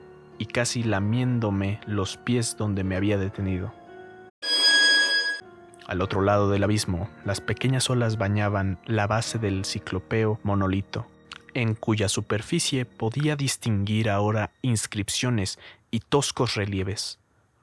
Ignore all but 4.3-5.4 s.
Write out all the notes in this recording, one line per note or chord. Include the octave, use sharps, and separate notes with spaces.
G#6